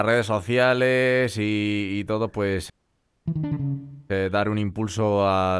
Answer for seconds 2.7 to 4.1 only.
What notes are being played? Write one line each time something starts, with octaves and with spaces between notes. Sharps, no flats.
E3
D#3
D4
D3
C#3